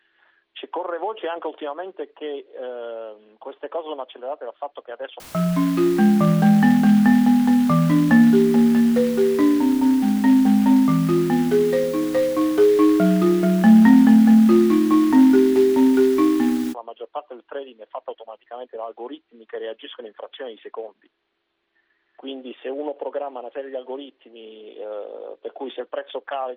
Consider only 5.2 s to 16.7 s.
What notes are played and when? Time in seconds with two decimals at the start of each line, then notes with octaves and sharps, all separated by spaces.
5.35 F3
5.56 C#4
5.77 F4
5.98 G#3
6.21 E3
6.42 G#3
6.63 B3
6.83 G#3
7.06 B3
7.26 B3
7.47 B3
7.70 E3
7.90 D4
8.11 A#3
8.33 G4
8.54 A#3
8.75 A#3
8.96 B4
9.17 G4
9.39 D4
9.60 C4
9.82 C4
10.02 G#3
10.24 C4
10.45 G#3
10.66 C4
10.88 E3
11.09 F4
11.30 B3
11.51 G#4
11.73 C5
11.94 D#4
12.15 C5
12.37 D#4
12.58 G#4
12.79 D#4
13.00 F#3
13.22 F4
13.43 F#3
13.64 A3
13.85 C4
14.07 A3
14.27 A3
14.49 F4
14.70 D#4
14.91 D#4
15.13 C4
15.33 G4
15.56 G4
15.76 C4
15.97 G4
16.18 D#4
16.40 B3